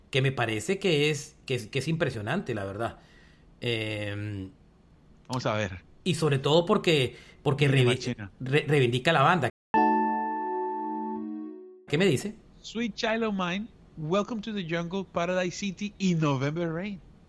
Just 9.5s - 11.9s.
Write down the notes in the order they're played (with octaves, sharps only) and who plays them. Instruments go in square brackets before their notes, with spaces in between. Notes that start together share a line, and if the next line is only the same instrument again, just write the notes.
[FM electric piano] A3 D#4 F#4 [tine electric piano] A5